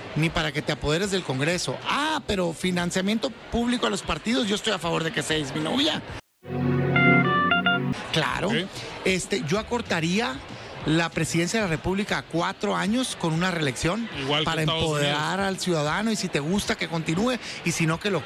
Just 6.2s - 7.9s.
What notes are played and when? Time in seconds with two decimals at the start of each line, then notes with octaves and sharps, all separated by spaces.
6.41 F#2 C#3 F3 B3 F#4
6.96 F5
7.25 D5
7.51 C#3 F#3 B3 F5
7.66 F5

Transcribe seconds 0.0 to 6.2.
ni para que te apoderes del Congreso. Ah, pero financiamiento público a los partidos, yo estoy a favor de que se disminuya.